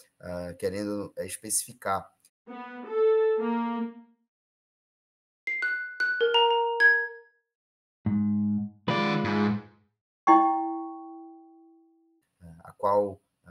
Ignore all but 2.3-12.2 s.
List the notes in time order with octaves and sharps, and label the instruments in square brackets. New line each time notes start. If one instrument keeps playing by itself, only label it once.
[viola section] B3
A4
A#3
[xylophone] C7
F#6
F#6
A#4
A#5
A#5
G#6
[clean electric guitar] G#2
[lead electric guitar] D#3 D5 [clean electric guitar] G#3 F4 B4
[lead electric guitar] G#2
[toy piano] E4 D#5 G5 C#6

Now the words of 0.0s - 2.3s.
uh, querendo uh, especificar